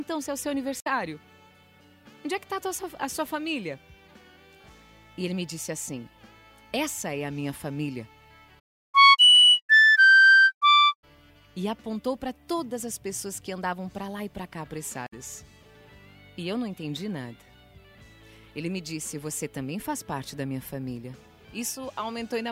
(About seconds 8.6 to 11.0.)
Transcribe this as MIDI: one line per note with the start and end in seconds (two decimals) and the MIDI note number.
8.95 9.14 85
9.19 9.53 102
9.70 9.95 93
9.98 10.46 91
10.62 10.89 86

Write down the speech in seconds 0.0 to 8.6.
então, se é o seu aniversário? Onde é que está a, a sua família? E ele me disse assim: Essa é a minha família.